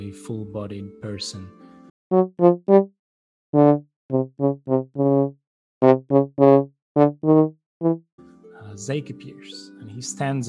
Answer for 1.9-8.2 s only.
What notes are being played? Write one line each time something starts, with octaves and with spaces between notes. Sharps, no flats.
F#3
F3
G3
D3
C3
C#3
C3
C#3
C3
C#3
C#3
D3
D#3
E3